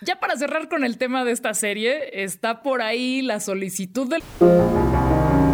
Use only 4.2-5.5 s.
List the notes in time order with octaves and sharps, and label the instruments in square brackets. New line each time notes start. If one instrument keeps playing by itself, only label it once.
[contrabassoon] F3 [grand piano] G#3
[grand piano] A#1
C2
C2
D#3
F#2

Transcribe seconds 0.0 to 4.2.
Ya para cerrar con el tema de esta serie, está por ahí la solicitud de